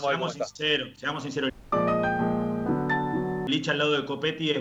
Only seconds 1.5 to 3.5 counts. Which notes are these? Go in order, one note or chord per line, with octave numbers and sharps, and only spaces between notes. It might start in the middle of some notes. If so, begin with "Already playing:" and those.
A#2 F3 G#3 D5 D6
D#5 D#6
G5 G6
A#2 F3 G#3
D3 F#3 B3
A5 A6
D3 F#3 B3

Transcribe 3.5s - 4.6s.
Licha al lado de Copetti es